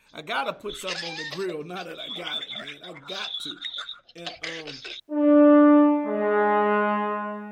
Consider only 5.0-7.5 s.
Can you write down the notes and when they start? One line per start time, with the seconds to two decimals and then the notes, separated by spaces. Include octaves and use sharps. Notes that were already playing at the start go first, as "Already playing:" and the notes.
5.11 D4
6.06 G#3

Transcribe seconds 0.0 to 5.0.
I got to put something on the grill now that I got it, man. I got to. And um,